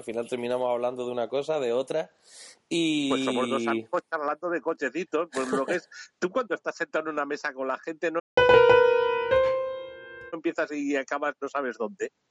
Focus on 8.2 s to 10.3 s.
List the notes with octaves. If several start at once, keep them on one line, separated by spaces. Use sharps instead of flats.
B4
B4
A#4
B4
C5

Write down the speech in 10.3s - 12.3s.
empiezas y acabas no sabes dónde.